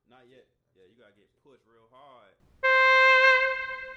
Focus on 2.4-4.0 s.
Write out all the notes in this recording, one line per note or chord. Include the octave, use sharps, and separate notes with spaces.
C5